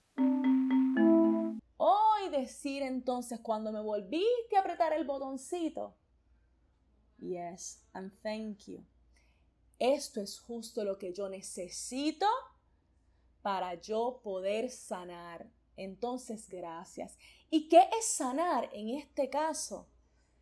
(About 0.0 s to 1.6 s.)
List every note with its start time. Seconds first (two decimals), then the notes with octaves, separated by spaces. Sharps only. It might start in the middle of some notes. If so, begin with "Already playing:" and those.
0.18 C4 D4
0.44 C4
0.71 C4
0.97 A3 E4
1.24 A3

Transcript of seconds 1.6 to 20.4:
hoy decir entonces cuando me volviste a apretar el botoncito, Yes, and thank you. Esto es justo lo que yo necesito para yo poder sanar. Entonces, gracias. ¿Y qué es sanar en este caso?